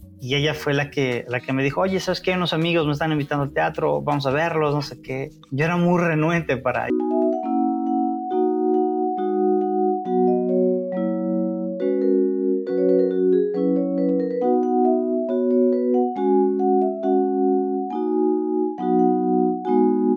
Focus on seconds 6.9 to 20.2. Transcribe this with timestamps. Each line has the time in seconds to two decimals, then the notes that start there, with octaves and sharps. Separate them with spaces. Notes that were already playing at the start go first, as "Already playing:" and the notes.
Already playing: B3 D#4 F#4
7.00 G#5
7.11 E5
7.22 E5
7.33 F#5
7.43 A#3 C#4 E4
7.87 F#5
8.31 A#3 D#4 F#4
8.74 F#5
9.17 G#3 D#4 F#4
9.61 F#5
10.05 F#3 B3 F#4 F#5
10.27 D#5
10.49 C#5
10.92 F#3 A#3 E4
11.80 G#3 C#4 F#4 B4
12.02 A#4
12.67 F#3 C#4 F#4 B4
12.78 C#5
12.89 B4
12.99 A#4
13.11 F#4
13.33 G#4
13.54 F#3 C#4 E4 B4
13.76 C#5
13.98 B4
14.09 B4
14.20 A#4
14.31 B4
14.41 B3 D#4 F#4 F#5
14.63 F#5
14.85 E5
15.29 B3 F#4 C#5
15.51 C#5
15.73 B4
15.94 F#5
16.16 G#3 C#4 F#4 G#5
16.59 F#5
16.82 E5
17.03 G#3 C#4 F#4 F#5
17.90 A#3 D#4 F#4 G#5
18.78 F#3 B3 D#4 F#4 F#5
18.99 F#5
19.65 G#3 B3 D#4 F#4 G#5